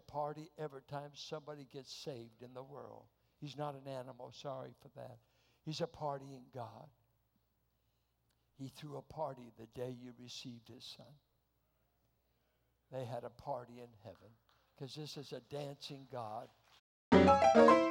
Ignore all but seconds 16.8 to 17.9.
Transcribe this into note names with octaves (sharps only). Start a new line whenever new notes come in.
F2 F#3 G3 D4
C#5 G#5 E6
E5 G5
A#3 D#4 A#4 C#5
E4 C5 C6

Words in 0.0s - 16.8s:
party every time somebody gets saved in the world. He's not an animal, sorry for that. He's a partying God. He threw a party the day you received his son. They had a party in heaven because this is a dancing God.